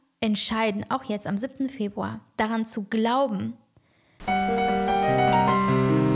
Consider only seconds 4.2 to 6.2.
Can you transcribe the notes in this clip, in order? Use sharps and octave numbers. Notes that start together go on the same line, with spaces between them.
G3 F#5
A#3
F#5
G3
G3 G5
C3 D#5
F#5
G3
A#5
G3 C6
C3
D#3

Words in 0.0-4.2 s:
entscheiden, auch jetzt am 7. Februar, daran zu glauben